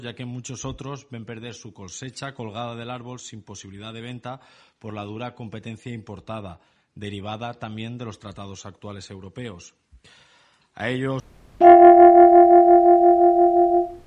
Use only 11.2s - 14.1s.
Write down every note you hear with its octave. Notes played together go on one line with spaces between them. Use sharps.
F4 E5 F5 G5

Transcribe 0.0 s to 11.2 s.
ya que muchos otros ven perder su cosecha colgada del árbol sin posibilidad de venta por la dura competencia importada, derivada también de los tratados actuales europeos. A ello